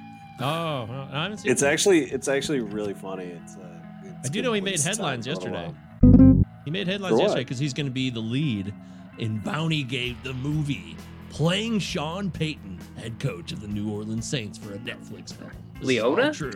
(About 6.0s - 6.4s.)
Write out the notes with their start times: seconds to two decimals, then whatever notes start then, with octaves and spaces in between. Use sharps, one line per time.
6.03 G1 B3
6.07 F#2
6.13 B3
6.19 C4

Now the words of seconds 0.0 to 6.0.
Oh, well, I haven't seen. It's it. actually it's actually really funny. It's, uh, it's I do know he made headlines time for a little yesterday.